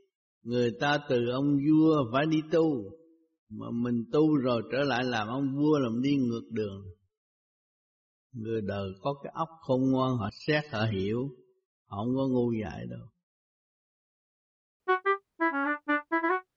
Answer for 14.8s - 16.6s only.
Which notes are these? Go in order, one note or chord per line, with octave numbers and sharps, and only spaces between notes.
F#4
G4
E4
C#4
D4
D4
E4
E4
F#4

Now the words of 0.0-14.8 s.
Người ta từ ông vua phải đi tu. Mà mình tu rồi trở lại làm ông vua, làm đi ngược đường. Người đời có cái óc khôn ngoan, họ xét, họ hiểu. Họ không có ngu dại đâu.